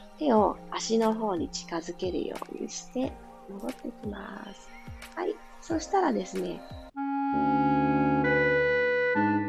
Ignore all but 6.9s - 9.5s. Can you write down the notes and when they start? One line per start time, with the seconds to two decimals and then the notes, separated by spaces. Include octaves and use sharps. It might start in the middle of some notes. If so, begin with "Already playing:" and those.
6.97 C#4
7.33 D2
8.24 B4
9.15 G#2 D4